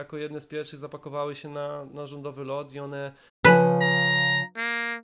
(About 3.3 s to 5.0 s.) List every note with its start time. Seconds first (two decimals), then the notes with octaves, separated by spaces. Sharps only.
3.45 C#3 F3 B4 G#5
3.81 A#5
4.57 A#3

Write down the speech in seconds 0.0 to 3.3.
jako jedne z pierwszych zapakowały się na, na rządowy lot i one